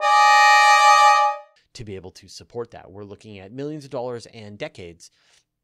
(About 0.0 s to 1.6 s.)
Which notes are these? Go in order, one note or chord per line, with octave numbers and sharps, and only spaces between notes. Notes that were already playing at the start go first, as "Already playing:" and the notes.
D5 D#5 G#5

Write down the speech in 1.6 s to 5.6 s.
to be able to support that. We're looking at millions of dollars and decades